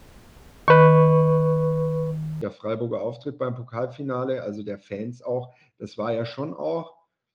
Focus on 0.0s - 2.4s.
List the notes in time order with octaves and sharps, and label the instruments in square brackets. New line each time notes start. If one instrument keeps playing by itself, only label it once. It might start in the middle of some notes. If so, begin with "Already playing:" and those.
[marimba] D#3 [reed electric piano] B4 C#6